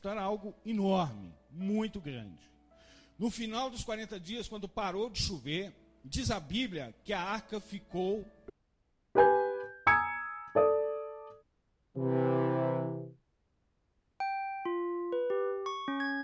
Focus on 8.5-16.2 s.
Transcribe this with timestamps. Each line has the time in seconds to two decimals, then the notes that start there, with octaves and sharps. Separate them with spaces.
9.15 G4 B4 G#5 G6
9.87 G#5 A#5 D#6 E6 G#6 C#7
10.55 A4 D5 D#6
11.97 C3 E3
14.20 G5
14.65 F4
15.12 B4
15.30 G4
15.66 C#6
15.88 C#4
16.00 G#6